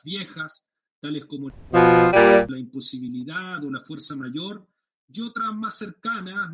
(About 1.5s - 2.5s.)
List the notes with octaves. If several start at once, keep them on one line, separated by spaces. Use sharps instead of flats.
B2 F3
A#2 G3